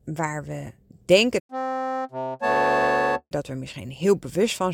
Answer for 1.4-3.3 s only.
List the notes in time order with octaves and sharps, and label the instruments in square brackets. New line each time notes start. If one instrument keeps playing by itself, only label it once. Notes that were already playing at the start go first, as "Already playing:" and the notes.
[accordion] C4
C3
D2 A3 B3 C#5 A5